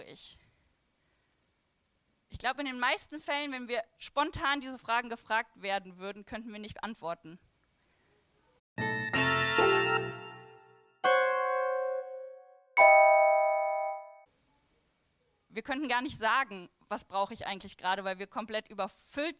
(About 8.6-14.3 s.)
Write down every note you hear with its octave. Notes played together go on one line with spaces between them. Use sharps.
B1 A2 A4 A5 A#6
F2 C3 A3 A5 A#5 E6 F6 A#6
B1 F4 G4 A4
C5 C#5 F#5
D#5 E5 G5 B5 C#7